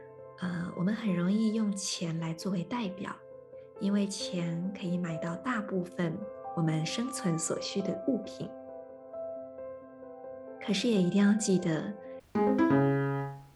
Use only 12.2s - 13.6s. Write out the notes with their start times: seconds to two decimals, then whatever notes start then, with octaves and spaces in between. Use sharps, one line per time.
12.35 G#3
12.47 C4
12.58 E4
12.70 C#3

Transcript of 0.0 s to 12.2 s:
呃，我们很容易用钱来作为代表，因为钱可以买到大部分我们生存所需的物品。可是也一定要记得，